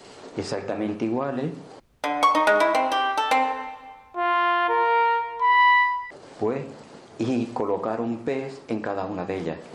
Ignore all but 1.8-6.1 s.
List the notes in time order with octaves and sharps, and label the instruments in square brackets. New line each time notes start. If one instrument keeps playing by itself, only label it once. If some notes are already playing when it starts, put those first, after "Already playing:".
[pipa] D3
C#6
D#4
G#3
E4
C4
G4
A4
C4
[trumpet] F4
A#4
B5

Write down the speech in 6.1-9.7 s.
pues, y colocar un pez en cada una de ellas